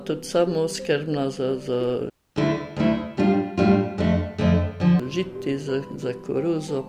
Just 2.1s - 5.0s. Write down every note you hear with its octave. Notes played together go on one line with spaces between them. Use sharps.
D2 D3 A3 E4
D2 D3 A3 E4
A2 G3 D4 F4
A2 G3 D4 F4
F2 D3 A3
F2 D3 A3
D3 F3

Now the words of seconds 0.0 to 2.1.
tudi samo skrbna za, za